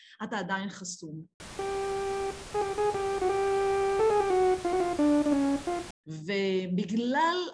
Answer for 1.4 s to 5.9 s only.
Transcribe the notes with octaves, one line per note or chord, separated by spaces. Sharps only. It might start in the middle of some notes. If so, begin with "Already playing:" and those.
G4
G#4
G4
G#4
G4
F#4
G4
A4
G#4
G4
F#4
F4
F#4
F4
D4
D4
C#4
F4